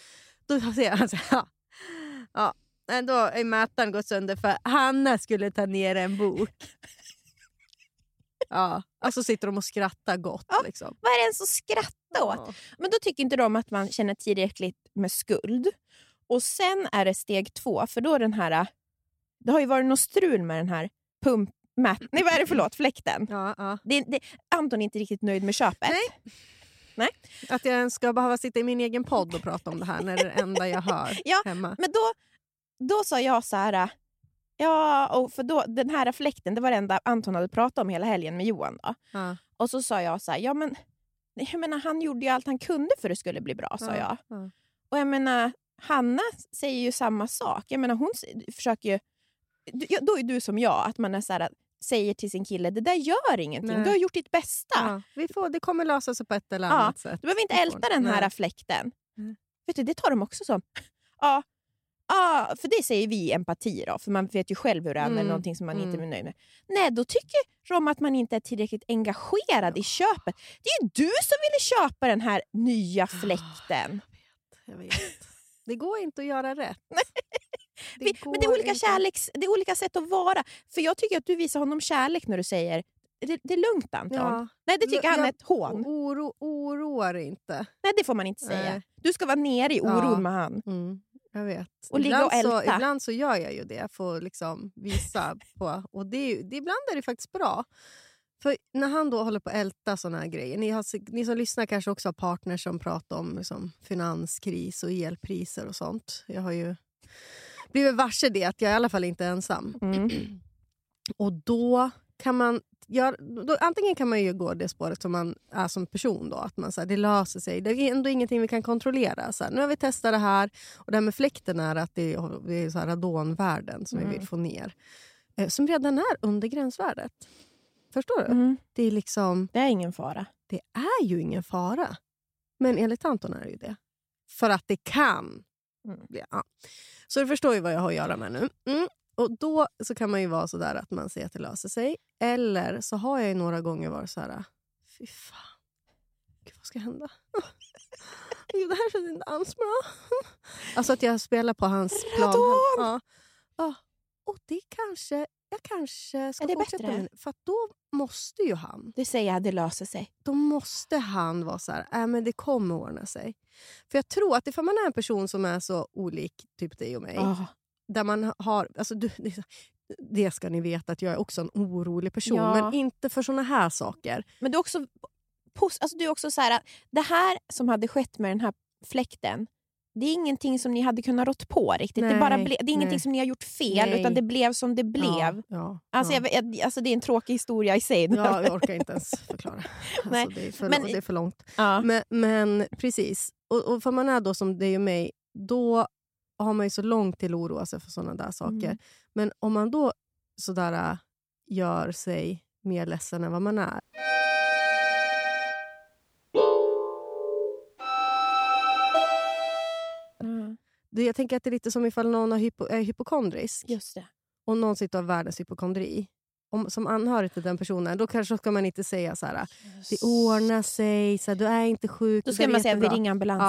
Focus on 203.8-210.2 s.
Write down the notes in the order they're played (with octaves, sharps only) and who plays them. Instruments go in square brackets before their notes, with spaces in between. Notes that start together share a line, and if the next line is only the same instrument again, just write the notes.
[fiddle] D#5 G5
[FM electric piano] F4 G#4 A4 B4 C5 D5
[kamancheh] G5 E6
[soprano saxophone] E5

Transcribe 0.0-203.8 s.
Då säger han så här, ja. ja. Då är mätaren gått sönder för Hanna skulle ta ner en bok. Ja, och så sitter de och skrattar gott. Ja. Liksom. Vad är det ens att skratta åt? Ja. Men då tycker inte de att man känner tillräckligt med skuld. Och sen är det steg två, för då är den här... Det har ju varit något strul med den här pump... Mät, nej, vad är det? Förlåt, fläkten. Ja, ja. Det, det, Anton är inte riktigt nöjd med köpet. Nej. Att jag ska behöva sitta i min egen podd och prata om det här när det är det enda jag hör Ja, hemma. Men då, då sa jag så här... Ja, och för då, den här fläkten, det var det enda Anton hade pratat om hela helgen med Johan. Då. Ja, Och så sa jag så här, ja men jag menar, han gjorde ju allt han kunde för att det skulle bli bra, sa ja, jag. ja. Och jag menar, Hanna säger ju samma sak. Jag menar, hon försöker ju... Då är du som jag, att man är så här, säger till sin kille, det där gör ingenting. Nej. Du har gjort ditt bästa. Ja, vi får, det kommer lösa sig på ett eller Ja, annat sätt. Du behöver inte älta den här Nej. fläkten. Mm. Vet du, det tar de också som... Ja, ja, för det säger vi empati då, för man vet ju själv hur det är när Mm, någonting som man inte mm. är nöjd med. Nej, då tycker de att man inte är tillräckligt engagerad i köpet. Det är ju du som ville köpa den här nya fläkten. Jag vet. Det går inte att göra rätt. Vi, men det är, olika inte. kärleks, det är olika sätt att vara. För jag tycker att du visar honom kärlek när du säger det, det är lugnt Anton. Ja. Nej, det tycker Jag- han är ett hån. Oro, oroa dig inte. Nej, det får man inte säga. Nej. Du ska vara nere i oron Ja. med han. Mm, jag vet. Och ligga ibland, och så, ibland så gör jag ju det. Jag får liksom visa på... Och det det, ibland är det faktiskt bra. För när han då håller på att älta såna här grejer. Ni, har, ni som lyssnar kanske också har partners som pratar om liksom, finanskris och elpriser och sånt. Jag har ju blivit varse det, att jag i alla fall inte är ensam. Mm. Och då kan man gör, då, antingen kan man ju gå det spåret som man är som person. Då, att man så här, Det löser sig. Det är ändå ingenting vi kan kontrollera. Så här, nu har vi testat det här. Och det här med fläkten är att det är, det är så här radonvärden som Mm. vi vill få ner. Eh, som redan är under gränsvärdet. Förstår du? Mm. Det är liksom Det är ingen fara. det är ju ingen fara. Men enligt Anton är det ju det. För att det kan. Mm. Ja. Så du förstår ju vad jag har att göra med nu. Mm. Och Då så kan man ju vara sådär att man ser att det löser sig. Eller så har jag ju några gånger varit så här. fy fan. Gud, vad ska hända? Gud, det här känns inte alls bra. Alltså att jag spelar på hans plan. Radon! Ja. Ja. Och det kanske, jag kanske ska Är det fortsätta bättre? med. För att då måste ju han Det säger jag, det löser sig. då måste han vara så här, äh, men det kommer ordna sig. För jag tror att ifall man är en person som är så olik typ dig och mig, Ah. där man har, alltså du, det, ska ni veta att jag är också en orolig person, Ja. men inte för såna här saker. Men du är också, alltså du är också så här, det här som hade skett med den här fläkten, det är ingenting som ni hade kunnat rått på riktigt. det, Nej, bara ble, det är ingenting nej. som ni har gjort fel, Nej. utan det blev som det blev. Ja, ja, Alltså, ja. jag, alltså det är en tråkig historia i sig. Ja, jag orkar inte ens förklara. Nej, Alltså, det, är för, men- det är för långt. Men, men precis. Och, och för man är då som dig och mig, då har man ju så långt till att oroa sig för sådana där saker. Mm. Men om man då sådär, äh, gör sig mer ledsen än vad man är.